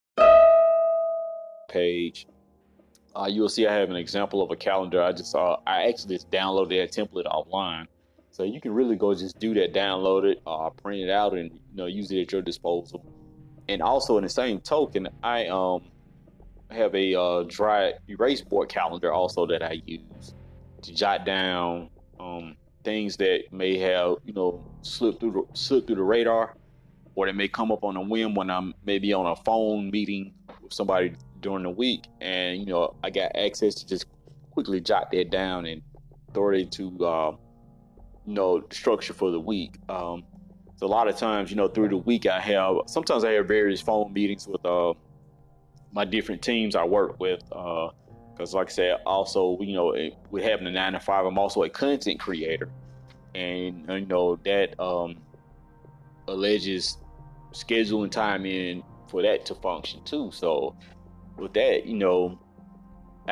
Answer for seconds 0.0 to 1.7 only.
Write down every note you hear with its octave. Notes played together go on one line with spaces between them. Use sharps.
D#5 E5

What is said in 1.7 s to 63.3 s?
page, uh, you'll see I have an example of a calendar. I just saw, I actually just downloaded that template offline. So you can really go just do that, download it, uh, print it out, and you know use it at your disposal. And also in the same token, I um have a uh, dry erase board calendar also that I use to jot down um, things that may have you know slipped through the, slipped through the radar, or that may come up on a whim when I'm maybe on a phone meeting with somebody during the week, and you know I got access to just quickly jot that down and throw it into uh, you know structure for the week. Um, so a lot of times, you know, through the week, I have sometimes I have various phone meetings with uh, my different teams I work with. Uh, because, like I said, also, you know, with having a nine to five, I'm also a content creator. And, you know, that um, alleges scheduling time in for that to function too. So, with that, you know, I